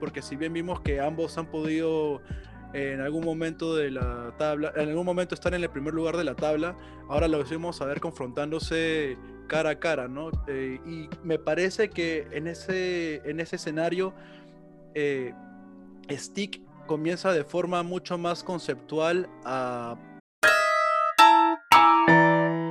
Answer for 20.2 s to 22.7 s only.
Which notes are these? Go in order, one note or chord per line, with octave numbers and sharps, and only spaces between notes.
D#5 E5 F6 G#6 A#6
E4 A5 A#5
E4 G#5 A#5 D6 E6 C#7
E3 D5 A#5